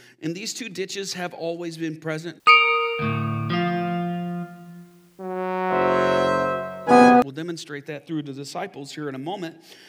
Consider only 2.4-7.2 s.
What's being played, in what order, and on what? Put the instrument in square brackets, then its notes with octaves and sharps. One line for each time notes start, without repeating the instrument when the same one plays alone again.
[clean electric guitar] A#4 [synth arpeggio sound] D#6 C#7 D7
[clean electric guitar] D2 A2
F3 F4
[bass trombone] F#3
[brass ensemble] F#1 C5 E5
[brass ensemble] F#1 D#3 G#5 [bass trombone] C3 [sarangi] B3